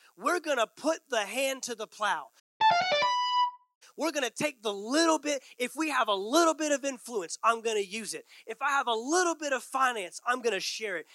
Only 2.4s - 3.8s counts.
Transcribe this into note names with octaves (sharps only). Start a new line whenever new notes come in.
A5
F5
F#5
D5
B5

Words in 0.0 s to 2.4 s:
We're going to put the hand to the plow.